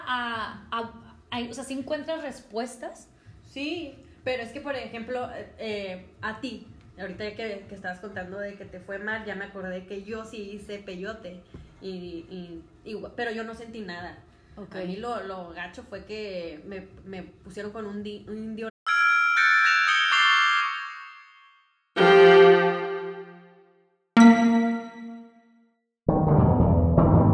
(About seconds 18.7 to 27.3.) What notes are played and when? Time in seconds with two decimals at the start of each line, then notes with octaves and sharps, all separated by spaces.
18.87 E6 F6 G#6 D7
19.36 F#6 G6 A6 A#6 C#7 D7
19.64 F#6 G#6 A#6 E7 F7
19.87 D#6 G6 G#6 C#7 G7
20.12 C#6 D6 A6 C7 F7 G7
21.96 F3 G4
24.17 A#3 B6
26.08 D#3
26.27 D3 D#3 F#3 G3
26.38 E2 B2
26.59 E2
26.97 E1 D#3 F3 C4
27.13 G#2 D#3 G3 A#3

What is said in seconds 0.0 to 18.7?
a, a- a- o sea, sí encuentras respuestas. Sí, pero es que, por ejemplo, eh, eh, a ti, ahorita que, que estabas contando de que te fue mal, ya me acordé que yo sí hice peyote, y, y- y- pero yo no sentí nada. Ok. A mí lo, lo gacho fue que me, me pusieron con un, di- un indio